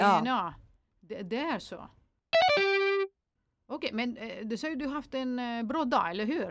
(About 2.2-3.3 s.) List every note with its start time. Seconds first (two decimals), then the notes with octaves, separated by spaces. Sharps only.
2.35 E5
2.42 F#5
2.49 D5
2.57 G4